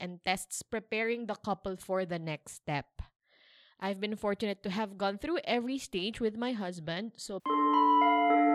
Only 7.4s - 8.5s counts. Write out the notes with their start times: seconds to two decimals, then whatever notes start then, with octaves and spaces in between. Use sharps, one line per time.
7.46 D4 A4 C6
7.74 B5
8.01 F5
8.30 D4 A4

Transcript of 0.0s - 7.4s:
and tests, preparing the couple for the next step. I've been fortunate to have gone through every stage with my husband, so